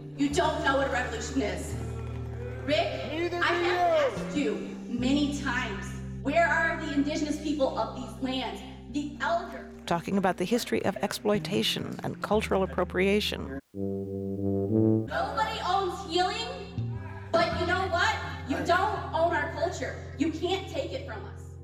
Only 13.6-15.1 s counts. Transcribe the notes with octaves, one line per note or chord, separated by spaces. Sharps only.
G2
G2
G2
A2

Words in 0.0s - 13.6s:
You don't know what a revolution is. Rick, I have asked you many times, where are the indigenous people of these lands? The elders. talking about the history of exploitation and cultural appropriation.